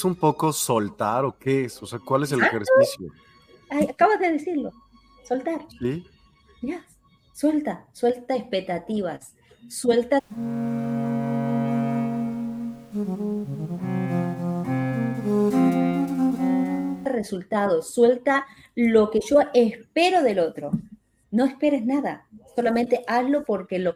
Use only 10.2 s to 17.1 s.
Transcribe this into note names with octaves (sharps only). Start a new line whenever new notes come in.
G#3
C#3 A#3
G#3
F#3
G#3
C#3
D#3
F3
C3 F#3
F3
F3
C3 C4
A#3
A#3
G#3
F3 C4
C4
C#4
C#4
C4
A#3
F#3 C4
C#4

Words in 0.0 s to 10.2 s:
un poco soltar o qué es? O sea, ¿cuál es el ejercicio? Acabas de decirlo. Soltar. Sí. Ya. Suelta, suelta expectativas, suelta